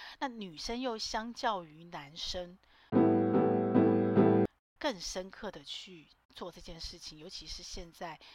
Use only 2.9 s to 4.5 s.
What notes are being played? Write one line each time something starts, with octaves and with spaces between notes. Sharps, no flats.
A2 G3 B3 E4
A2 G3 B3 E4
A2 G3 B3 E4
A2 G3 B3 E4